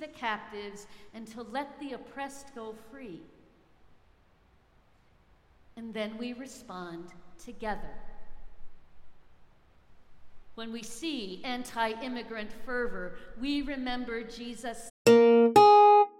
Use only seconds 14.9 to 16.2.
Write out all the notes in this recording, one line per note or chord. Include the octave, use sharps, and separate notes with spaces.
A#3
G#4